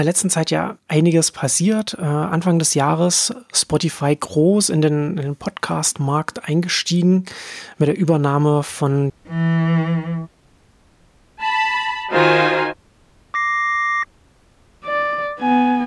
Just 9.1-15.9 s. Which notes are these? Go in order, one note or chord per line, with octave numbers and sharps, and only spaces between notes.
E3
A5 B5
D#3 D#4 F4 F#4 C5 G#5
D6 A#6 C7
D5
B3 G#5